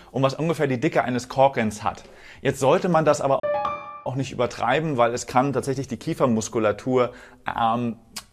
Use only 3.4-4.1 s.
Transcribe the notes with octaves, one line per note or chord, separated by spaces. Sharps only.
D5
G#5
D6